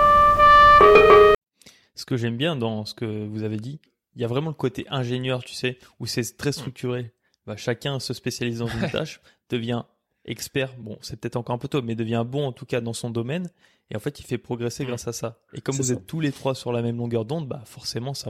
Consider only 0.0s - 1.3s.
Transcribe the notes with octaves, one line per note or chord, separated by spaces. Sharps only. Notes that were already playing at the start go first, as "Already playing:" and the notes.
Already playing: D5
D5
G#4 D#5
A4
G#4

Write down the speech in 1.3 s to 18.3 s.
Ce que j'aime bien dans ce que vous avez dit, il y a vraiment le côté ingénieur, tu sais, où c'est très structuré. Bah, chacun se spécialise dans une tâche, devient expert, bon, c'est peut-être encore un peu tôt, mais devient bon en tout cas dans son domaine. Et en fait, il fait progresser grâce à ça. Et comme vous êtes tous les trois sur la même longueur d'onde, bah forcément, ça